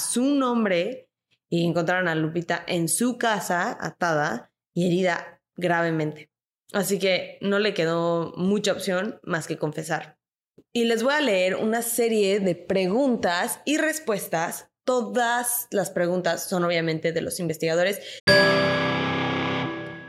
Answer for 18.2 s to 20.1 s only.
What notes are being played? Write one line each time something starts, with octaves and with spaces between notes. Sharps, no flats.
C3 E3 G3 E4 G#6